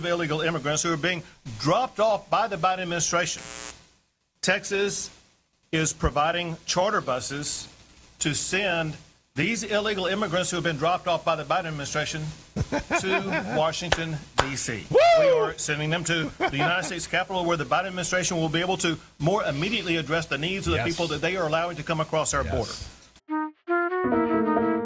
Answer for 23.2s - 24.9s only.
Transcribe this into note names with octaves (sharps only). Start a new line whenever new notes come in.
D#4
F4
F#4
B3
A#3 E4
E4
A3
D#4
A#3 E4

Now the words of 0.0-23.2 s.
illegal immigrants who are being dropped off by the Biden administration. Texas is providing charter buses to send these illegal immigrants who have been dropped off by the Biden administration to Washington, D.C. We are sending them to the United States Capitol where the Biden administration will be able to more immediately address the needs of the Yes. people that they are allowing to come across our Yes. border.